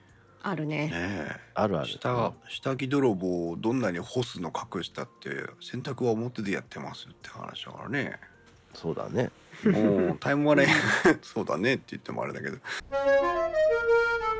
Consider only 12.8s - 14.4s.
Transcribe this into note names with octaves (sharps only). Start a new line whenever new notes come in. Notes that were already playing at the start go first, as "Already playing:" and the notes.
C#4
C#5
F4
E5
D#5
A#4
A#4
A4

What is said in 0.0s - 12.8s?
あるね。ねあるある。え下下着泥棒をどんなに干すの隠したって洗濯は表でやってますって話だからねそうだね。もうタイムラインそうだねって言ってもあれだけど